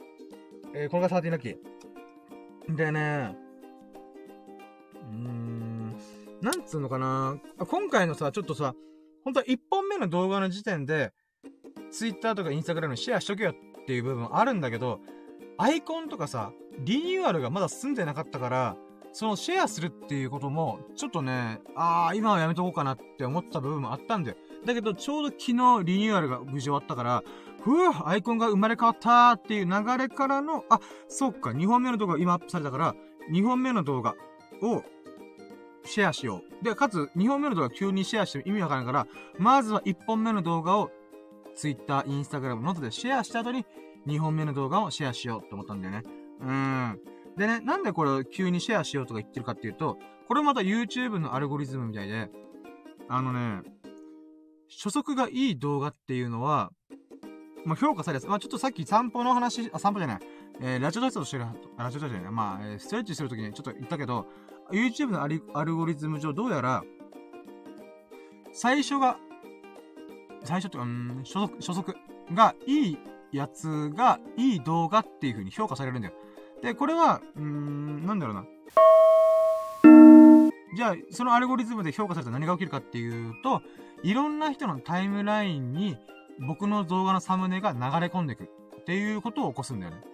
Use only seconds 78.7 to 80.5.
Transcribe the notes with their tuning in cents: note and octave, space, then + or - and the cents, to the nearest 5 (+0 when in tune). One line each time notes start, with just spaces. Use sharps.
E5 -35 C#6 -20
B3 -15 D#4 +0